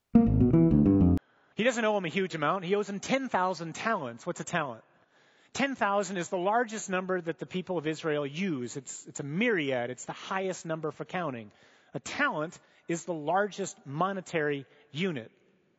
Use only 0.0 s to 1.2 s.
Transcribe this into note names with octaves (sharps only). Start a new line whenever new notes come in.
A#3
G#1
B2
E3
D2
G2
F2